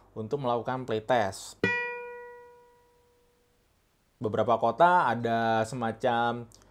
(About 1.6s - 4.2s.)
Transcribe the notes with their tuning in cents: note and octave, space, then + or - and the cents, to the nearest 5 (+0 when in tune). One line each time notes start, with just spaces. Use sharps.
B4 -35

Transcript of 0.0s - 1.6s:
untuk melakukan playtest.